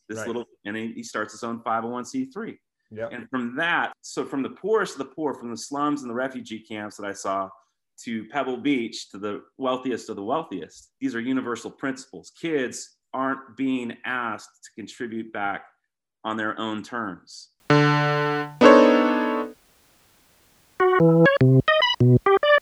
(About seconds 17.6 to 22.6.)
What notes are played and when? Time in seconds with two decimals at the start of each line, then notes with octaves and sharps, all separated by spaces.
17.70 D3
18.61 B3 D4 D#4 A4 C5 C#5
20.80 F#4
21.00 E3
21.26 C#5
21.41 C3
21.68 D#5
21.82 B5
22.00 B2
22.26 G4
22.43 D5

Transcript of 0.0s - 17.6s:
This right. little, and he, he starts his own 501c3. Yep. And from that, so from the poorest of the poor, from the slums and the refugee camps that I saw to Pebble Beach to the wealthiest of the wealthiest, these are universal principles. Kids aren't being asked to contribute back on their own terms.